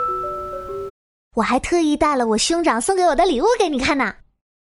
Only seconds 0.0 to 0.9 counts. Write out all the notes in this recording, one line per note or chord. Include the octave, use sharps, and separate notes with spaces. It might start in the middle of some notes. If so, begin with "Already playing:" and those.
Already playing: B4 E6
F#4
D5
F#4
C#5
G4